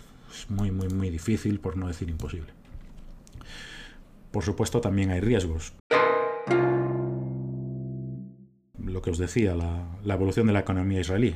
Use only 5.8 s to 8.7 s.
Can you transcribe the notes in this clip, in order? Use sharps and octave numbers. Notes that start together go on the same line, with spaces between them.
A#4 B4 D#5 G#5 B5 C6
C2 F4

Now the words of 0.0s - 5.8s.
es muy, muy, muy difícil, por no decir imposible. Por supuesto, también hay riesgos.